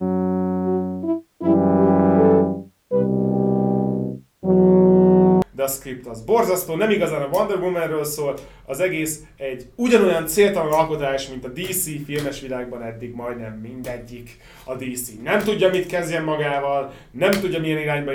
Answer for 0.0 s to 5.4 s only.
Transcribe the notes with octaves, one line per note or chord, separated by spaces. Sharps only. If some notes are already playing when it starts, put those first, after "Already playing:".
Already playing: F#2 F#3
F#4
E4
F#2 E3 G3 E4
G4
A4
C2 B2 G3 B4
G4
E2 B2 F#3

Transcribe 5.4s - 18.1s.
de a script az borzasztó, nem igazán a Wonder Woman-ről szól, az egész egy ugyanolyan céltalan alkotás, mint a DC filmes világban eddig majdnem mindegyik. A DC nem tudja, mit kezdjen magával, nem tudja, milyen irányba